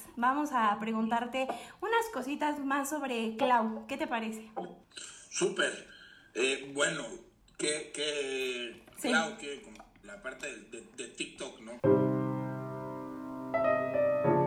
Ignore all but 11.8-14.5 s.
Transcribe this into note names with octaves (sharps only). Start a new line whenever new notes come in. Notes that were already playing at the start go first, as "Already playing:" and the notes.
C3 D#3 G3 C5
E5
D#5
D5
C#3 F3 A#3 D4 C#5